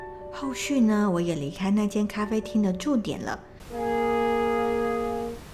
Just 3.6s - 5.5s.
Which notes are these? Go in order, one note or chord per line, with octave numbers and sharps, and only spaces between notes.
A#3 G#4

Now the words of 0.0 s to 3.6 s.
后续呢，我也离开那间咖啡厅的驻点了，